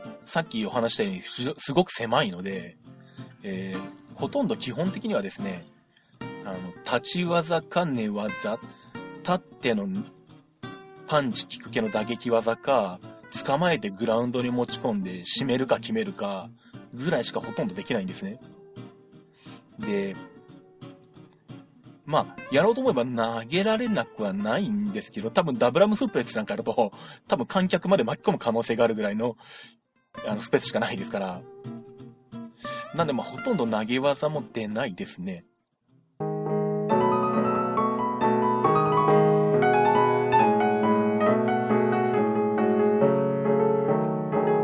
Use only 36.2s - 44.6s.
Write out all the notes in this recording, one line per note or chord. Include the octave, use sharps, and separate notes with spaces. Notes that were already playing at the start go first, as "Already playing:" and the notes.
Already playing: D#3 G#3
D#3 G#3
B2 F#3 A3 A5
B5
D#6
D#6
B2 F#3 A3 D#6
E6
E6
B2 A3 C#6
B5
B2 A3 A5
B5
D#3 G#3 C#6
D#6
D#6
B5
C#6
D#3 G#3
B2 G#3
F#5
G#5
A5
B2 G#3 B5
A5
A2 G#3 G#5
F#5
A2 G#3 B5
D#5
B2 A3 E5
F#5
B2 A3 G#4
F#4
A2 G#3 G#4
G#4
A2 G#3 F#4
G#4
C#3 F#3 A3
C#3 F#3 A3 G#4
A4
D#3 F#3 A3
D#3 F#3 A3 G#4
G#4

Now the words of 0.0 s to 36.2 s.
さっきお話したように、すごく狭いので、えー、ほとんど基本的にはですね、あの、立ち技か寝技、立ってのパンチ効く系の打撃技か、捕まえてグラウンドに持ち込んで締めるか決めるか、ぐらいしかほとんどできないんですね。で、まあ、やろうと思えば投げられなくはないんですけど、多分ダブラムスープレッツなんかだと、多分観客まで巻き込む可能性があるぐらいの、あの、スペースしかないですから。なんでまあ、ほとんど投げ技も出ないですね。